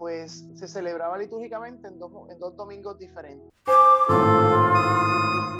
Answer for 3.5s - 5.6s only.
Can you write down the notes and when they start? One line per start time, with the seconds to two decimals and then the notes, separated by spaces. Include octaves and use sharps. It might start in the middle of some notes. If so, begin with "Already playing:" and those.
3.67 C5 G#5 D6
4.08 G#1 A2 F4 A4
4.75 D#6